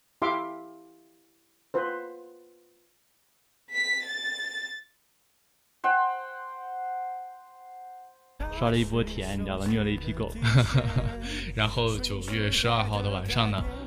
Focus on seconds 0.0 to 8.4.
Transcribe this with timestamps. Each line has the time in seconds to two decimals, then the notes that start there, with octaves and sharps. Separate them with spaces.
0.22 E4 G4 E5 F5 C6 D6
1.74 F4 B4 C5
3.71 B6
4.02 A6
5.84 C5 F#5 G5